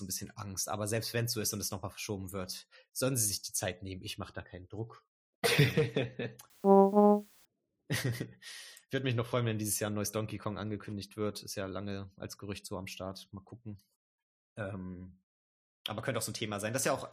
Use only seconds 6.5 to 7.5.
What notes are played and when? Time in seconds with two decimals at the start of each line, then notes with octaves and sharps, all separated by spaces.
6.65 G3
6.93 G#3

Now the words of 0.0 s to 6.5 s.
so ein bisschen Angst. Aber selbst wenn es so ist und es nochmal verschoben wird, sollen sie sich die Zeit nehmen. Ich mache da keinen Druck.